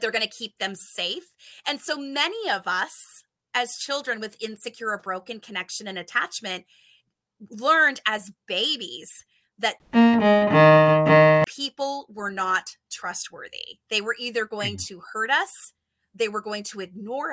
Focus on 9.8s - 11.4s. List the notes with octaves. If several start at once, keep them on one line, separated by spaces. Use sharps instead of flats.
A#3
G#3
D#3
D#3